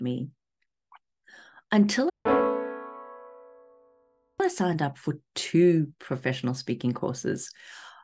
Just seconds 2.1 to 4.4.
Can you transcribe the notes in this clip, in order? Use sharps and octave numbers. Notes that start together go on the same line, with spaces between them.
A3 B3 C#4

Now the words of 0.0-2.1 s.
me until